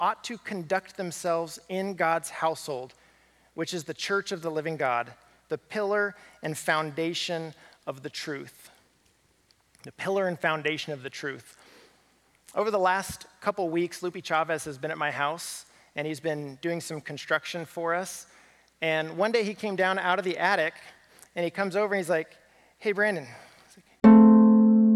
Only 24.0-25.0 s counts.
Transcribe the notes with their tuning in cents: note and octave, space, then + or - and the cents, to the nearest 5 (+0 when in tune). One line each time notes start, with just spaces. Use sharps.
A3 +0 C4 +0 G#4 +0